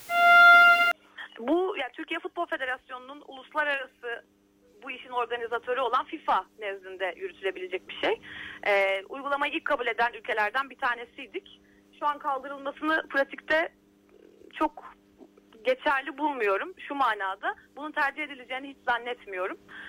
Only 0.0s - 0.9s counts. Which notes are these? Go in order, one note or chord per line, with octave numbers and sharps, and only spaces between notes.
F5